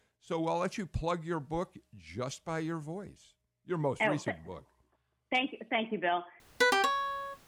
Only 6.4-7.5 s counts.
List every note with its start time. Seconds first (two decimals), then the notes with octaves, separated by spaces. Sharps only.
6.60 B4
6.72 G4
6.84 C#5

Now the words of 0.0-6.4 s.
so I'll let you plug your book just by your voice, your most oh, recent book. Thank you, thank you, Bill.